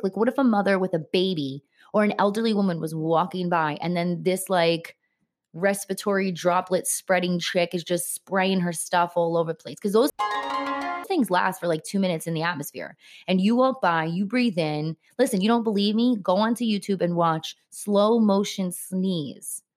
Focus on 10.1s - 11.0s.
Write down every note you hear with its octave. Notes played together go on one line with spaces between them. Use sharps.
G#4 C6
A#5
C#4
A#5
C#4 C6
C#4
F4